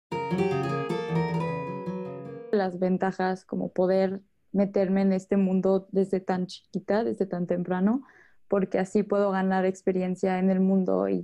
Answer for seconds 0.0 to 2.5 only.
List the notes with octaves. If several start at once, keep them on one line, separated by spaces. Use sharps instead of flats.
C#3 A#4
F#3
G4
C#3
G#4
A#3
A#3 A4
E2
A#4
E2
A#4
B4
C#3
F#3
F#3
C#3
A#3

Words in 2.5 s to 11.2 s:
las ventajas como poder meterme en este mundo desde tan chiquita, desde tan temprano, porque así puedo ganar experiencia en el mundo y